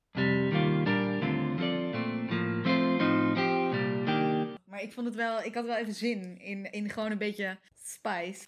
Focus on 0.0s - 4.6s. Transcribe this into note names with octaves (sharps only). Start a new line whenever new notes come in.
F2 C3 G3
D#2 D#3 G3 A#3 F4
A#2 G3 D4 G4 A#4
D#2 D3 A3 C4 F4
F3 C4 F4 A4 D5
A#2 A3 C4
A2 F3 A#3
F3 A3 C4 F4 C5
A2 F3 C4 D#4
F3 C4 G4
C2 A#2 G3
D#3 A#3 D4 G4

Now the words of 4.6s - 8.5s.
Maar ik vond het wel, ik had wel even zin in, in gewoon een beetje spice.